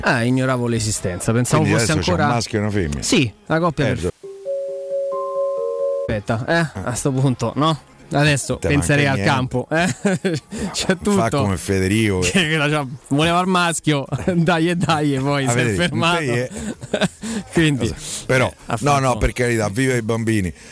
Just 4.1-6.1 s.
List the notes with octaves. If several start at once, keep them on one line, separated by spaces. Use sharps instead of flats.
G4
C#5
G4
C#5
G4 C6
C#5
A#4
C#5